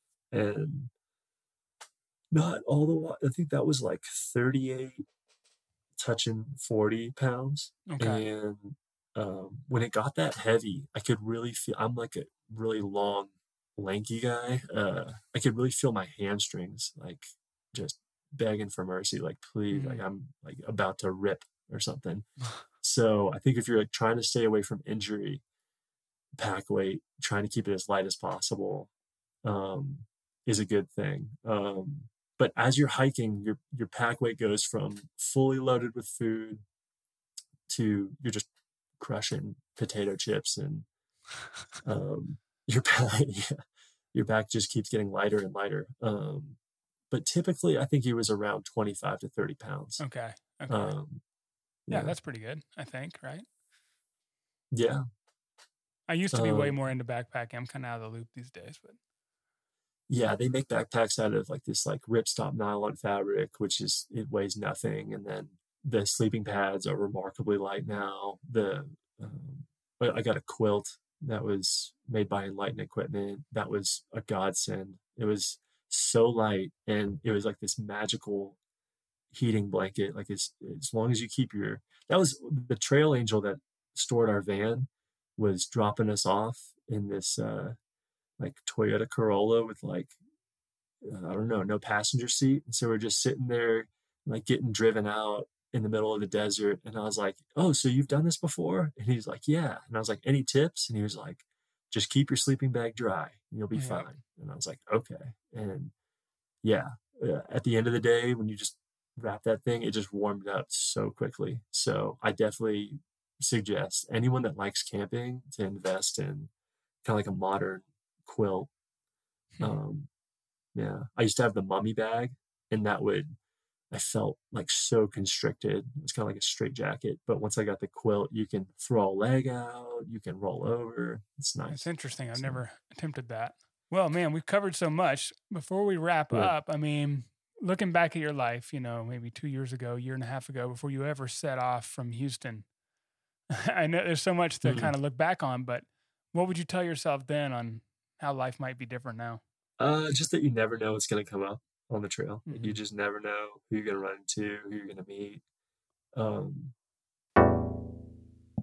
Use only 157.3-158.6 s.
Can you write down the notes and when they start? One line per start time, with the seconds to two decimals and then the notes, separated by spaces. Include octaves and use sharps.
157.36 A1 E2 G3 A3 F#4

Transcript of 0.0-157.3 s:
and not all the wa- I think that was like 38 touching 40 pounds. Okay. And um, when it got that heavy, I could really feel I'm like a really long, lanky guy. Uh, I could really feel my hamstrings like just begging for mercy, like please, Mhm. like I'm like about to rip or something. so I think if you're like trying to stay away from injury, pack weight, trying to keep it as light as possible, um, is a good thing. Um, but as you're hiking, your your pack weight goes from fully loaded with food to you're just crushing potato chips and um, your back yeah, your back just keeps getting lighter and lighter. Um, but typically, I think it was around 25 to 30 pounds. okay. Okay. Um, yeah, that's pretty good. I think. Right. yeah. I used to be way Um, more into backpacking. I'm kind of out of the loop these days, but Yeah, they make backpacks out of like this like ripstop nylon fabric, which is it weighs nothing, and then the sleeping pads are remarkably light now. The um, I got a quilt that was made by Enlightened Equipment. That was a godsend. It was so light, and it was like this magical heating blanket. Like it's as long as you keep your that was the Trail Angel that stored our van was dropping us off in this uh like Toyota Corolla with like uh, I don't know, no passenger seat. And so we're just sitting there like getting driven out in the middle of the desert. And I was like, "Oh, so you've done this before?" And he's like, "Yeah." And I was like, "Any tips?" And he was like, "Just keep your sleeping bag dry, and you'll be fine." And I was like, "Okay." And yeah, uh, at the end of the day, when you just wrap that thing, it just warmed up so quickly. So I definitely suggest anyone that likes camping to invest in kind of like a modern quilt. Hmm. Um, yeah, I used to have the mummy bag, and that would I felt like so constricted. It was kind of like a straight jacket. But once I got the quilt, you can throw a leg out, you can roll over. It's nice. It's interesting. I've So- never attempted that. Well, man, we've covered so much. Before we wrap Yeah. up, I mean, looking back at your life, you know, maybe two years ago, year and a half ago, before you ever set off from Houston, I know there's so much to Mhm. kind of look back on, but what would you tell yourself then on how life might be different now? Uh, just that you never know what's going to come up on the trail. Like, You just never know who you're going to run into, who you're going to meet. Um,